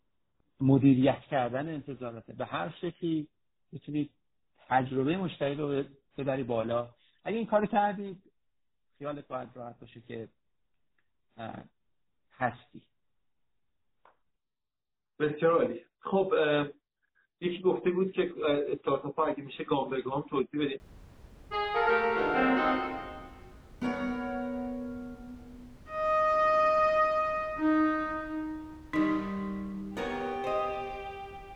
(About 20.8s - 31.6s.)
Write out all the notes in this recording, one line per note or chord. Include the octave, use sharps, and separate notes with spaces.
G#4
F4 A4 A#4
A3 A#3 G4 A#4
D3 E3 D#4 F4
F#3 G#3 A#3 C4
C4 D#4 F4 F#4 A4
B3 A#4 C#5 F#5
D#5
D#4
D#3 G3 D#4
B3 G4 A#4 C#5
C5 D#5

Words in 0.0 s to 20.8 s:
مدیریت کردن انتظارات به هر شکلی بتونید تجربه مشتری رو ببری بالا. اگه این کار کردید خیالت باید راحت باشه که هستی. بسیار عالی. خب یکی گفته بود که استارتاپ اگه میشه گام به گام توضیح بدیم.